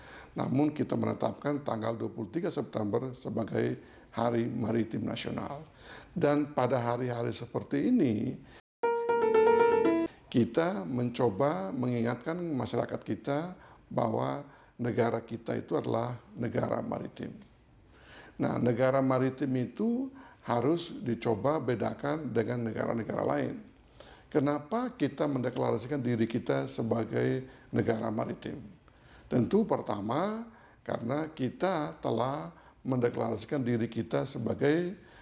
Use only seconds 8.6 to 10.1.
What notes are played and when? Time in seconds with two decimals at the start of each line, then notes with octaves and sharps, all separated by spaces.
8.83 A#4
9.09 A#4
9.22 A4
9.34 A4
9.46 A#4
9.60 A#4
9.72 A4
9.85 E4